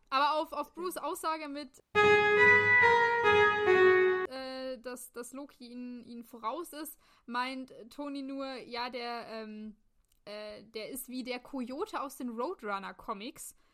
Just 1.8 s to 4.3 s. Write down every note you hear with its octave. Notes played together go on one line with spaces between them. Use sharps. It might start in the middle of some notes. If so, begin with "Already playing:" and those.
G#4
B4
A#4
G#4
F#4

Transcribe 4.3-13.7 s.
äh, dass, dass Loki ihn, ihn voraus ist, meint Tony nur, ja, der, ähm, äh, der ist wie der Coyote aus den Roadrunner-Comics.